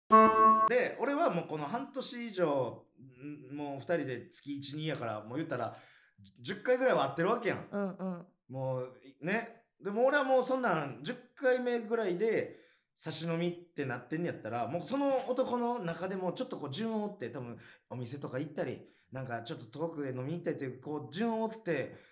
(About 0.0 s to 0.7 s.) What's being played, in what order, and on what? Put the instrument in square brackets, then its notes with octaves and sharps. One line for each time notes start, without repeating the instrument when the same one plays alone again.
[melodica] A3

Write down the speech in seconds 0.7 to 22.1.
で、俺はもうこの半年以上、んもう二人で月1、2やから、もう言ったら、10回ぐらいは会ってるわけやん。うんうんもう、ね。でも俺はもうそんなん、10回目ぐらいで、差し飲みってなってんやったら、もうその男の中でもちょっとこう順を追って、多分お店とか行ったり、なんかちょっと遠くで飲みに行ったりっていう、こう順を追って、